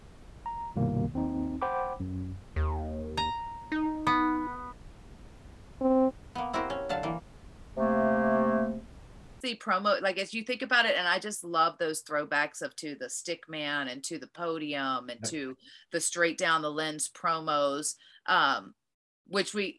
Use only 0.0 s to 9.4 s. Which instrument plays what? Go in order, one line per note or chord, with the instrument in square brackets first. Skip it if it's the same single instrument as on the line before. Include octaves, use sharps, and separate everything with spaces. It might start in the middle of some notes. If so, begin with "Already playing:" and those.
[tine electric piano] A#5
C2 G2 B2 D#3 A#3
D#2 C4 D#4
C5 F#5 G5 B5 D6
F#2
[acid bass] D#2
[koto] A#5
[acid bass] D#4
[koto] B3
[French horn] C4
[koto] A#3 B3
C4 E4 F#4 G4 A#4 C5
C#4
D3 F#3 F5 A5
E3 A#3
[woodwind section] C3 A3 A#3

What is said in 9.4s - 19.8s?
the promo, like as you think about it, and I just love those throwbacks of to the stick man and to the podium and to the straight down the lens promos, um, which we,